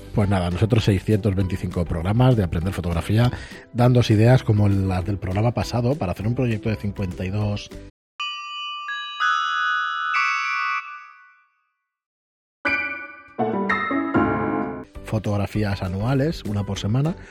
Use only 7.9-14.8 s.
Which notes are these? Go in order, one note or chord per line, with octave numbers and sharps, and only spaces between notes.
D6 D#7 F#7
G#6
D#6 E6 F#6 G#6
C#6 D6 B6 C#7 D7 E7
D7
D6 F#6 G6 B6 C#7 D7
A#2 A3 F#5
G3
D#6 E6 A6 A#6 C7
C#4 E4
D2 G#2 C3 F4 F6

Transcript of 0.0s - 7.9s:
Pues nada, nosotros 625 programas de aprender fotografía, dándos ideas como las del programa pasado para hacer un proyecto de 52